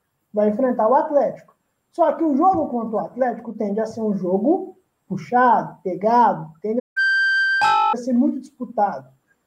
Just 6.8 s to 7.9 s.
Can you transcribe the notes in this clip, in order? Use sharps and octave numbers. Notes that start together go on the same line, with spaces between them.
G6
G#5 A5 E6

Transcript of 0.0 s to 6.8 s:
Vai enfrentar o Atlético. Só que o jogo contra o Atlético tende a ser um jogo puxado, pegado, tende